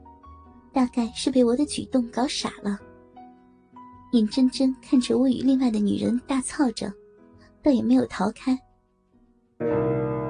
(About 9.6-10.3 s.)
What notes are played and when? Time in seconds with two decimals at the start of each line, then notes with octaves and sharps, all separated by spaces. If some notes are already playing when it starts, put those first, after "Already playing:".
Already playing: A#2 D#3
9.71 C2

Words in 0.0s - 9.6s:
大概是被我的举动搞傻了，眼睁睁看着我与另外的女人大操着，倒也没有逃开。